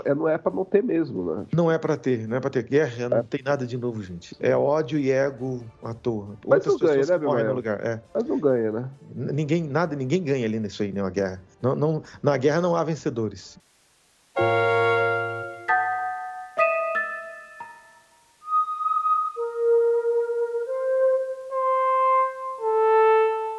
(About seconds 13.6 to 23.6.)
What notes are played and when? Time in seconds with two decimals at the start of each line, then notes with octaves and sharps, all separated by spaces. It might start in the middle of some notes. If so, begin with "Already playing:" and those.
14.37 A2 F4 A#4 C#5 F5 G5
15.68 F#5 A5 D#6 G6 A6 B6
16.57 D#5 E5 D#6 B6 D#7 E7
16.95 E6 A6
17.60 A#5
18.44 D#6
19.37 A#4
20.66 C5
21.53 C5
22.61 A4